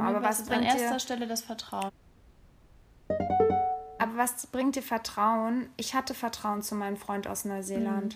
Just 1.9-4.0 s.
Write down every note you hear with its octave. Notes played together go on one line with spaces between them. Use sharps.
D#5
F5
F#5
A4
F#5